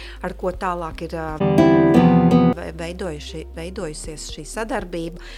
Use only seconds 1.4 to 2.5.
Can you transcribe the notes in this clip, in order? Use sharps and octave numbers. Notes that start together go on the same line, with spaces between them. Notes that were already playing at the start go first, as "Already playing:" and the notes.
Already playing: E2 D3 G3
C4 E4
E2 C3 F3 B3
B3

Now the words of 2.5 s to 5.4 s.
veidojusies šī sadarbība.